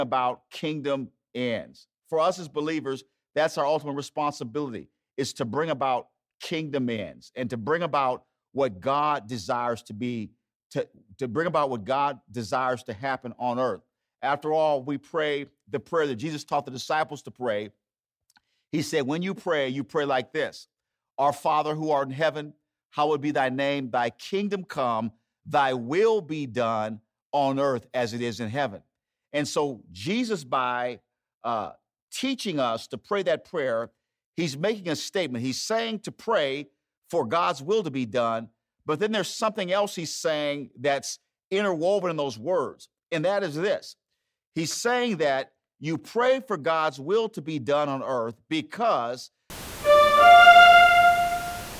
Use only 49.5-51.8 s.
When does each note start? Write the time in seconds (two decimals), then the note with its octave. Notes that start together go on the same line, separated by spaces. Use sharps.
49.85 D5
50.20 F5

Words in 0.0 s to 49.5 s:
about kingdom ends. For us as believers, that's our ultimate responsibility is to bring about kingdom ends and to bring about what God desires to be to, to bring about what God desires to happen on earth. After all, we pray the prayer that Jesus taught the disciples to pray. He said, When you pray, you pray like this our Father who art in heaven, hallowed be thy name, thy kingdom come, thy will be done on earth as it is in heaven. And so, Jesus, by uh, teaching us to pray that prayer, he's making a statement. He's saying to pray for God's will to be done, but then there's something else he's saying that's interwoven in those words, and that is this. He's saying that you pray for God's will to be done on earth because